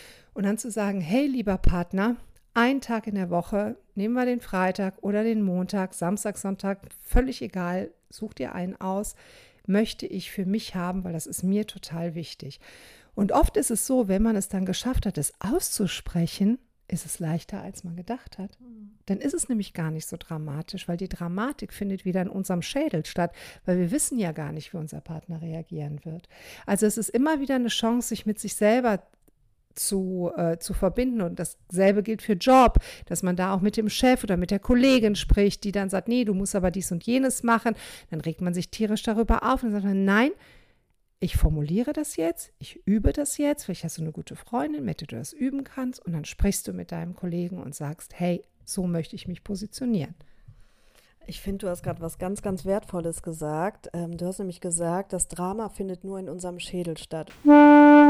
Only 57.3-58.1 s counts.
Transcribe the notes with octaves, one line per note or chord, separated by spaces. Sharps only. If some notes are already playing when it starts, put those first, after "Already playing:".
D4